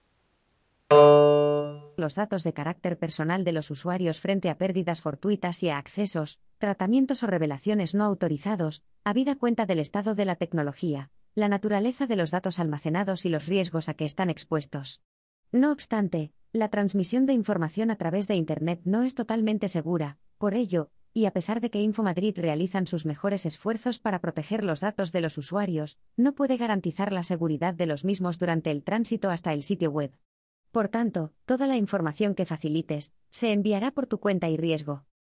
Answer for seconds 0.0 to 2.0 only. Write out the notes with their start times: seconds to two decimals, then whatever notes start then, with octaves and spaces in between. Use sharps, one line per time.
0.91 D3